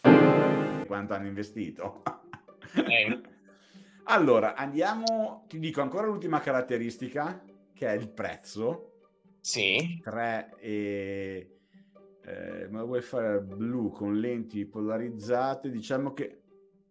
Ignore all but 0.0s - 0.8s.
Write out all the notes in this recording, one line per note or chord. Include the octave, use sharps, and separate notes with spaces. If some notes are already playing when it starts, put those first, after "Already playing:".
D3 D#3 F3 G#3 C4 D4